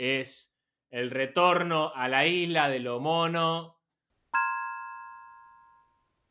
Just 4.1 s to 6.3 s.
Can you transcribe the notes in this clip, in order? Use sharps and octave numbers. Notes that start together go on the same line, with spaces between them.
A#5 C6 F6 G#6 E7